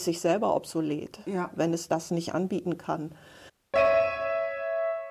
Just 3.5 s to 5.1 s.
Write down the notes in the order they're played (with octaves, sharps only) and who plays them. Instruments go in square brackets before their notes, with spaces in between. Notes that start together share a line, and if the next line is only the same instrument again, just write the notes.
[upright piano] C#5 E5 D#7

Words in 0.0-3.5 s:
sich selber obsolet, Ja. wenn es das nicht anbieten kann.